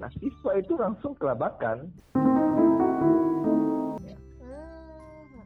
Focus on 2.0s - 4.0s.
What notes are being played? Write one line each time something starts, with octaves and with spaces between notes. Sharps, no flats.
D#3 C4
C4
D#4
D#4
A3 C4 E4
F#4
D#3 E4
A3 C4 D#4